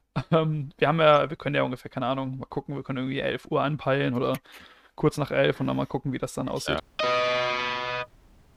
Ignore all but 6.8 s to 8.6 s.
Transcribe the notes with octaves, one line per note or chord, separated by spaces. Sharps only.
B4 D#5